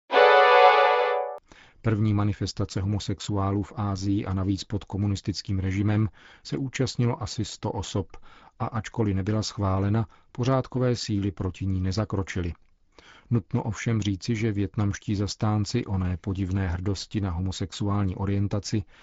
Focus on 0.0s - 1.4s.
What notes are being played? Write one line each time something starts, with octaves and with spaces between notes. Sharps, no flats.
G#4 A4 B4 C#5 D5 F#5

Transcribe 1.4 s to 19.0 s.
První manifestace homosexuálů v Ázii a navíc pod komunistickým režimem se účastnilo asi 100 osob a ačkoliv nebyla schválena, pořádkové síly proti ní nezakročily. Nutno ovšem říci, že větnamští zastánci oné podivné hrdosti na homosexuální orientaci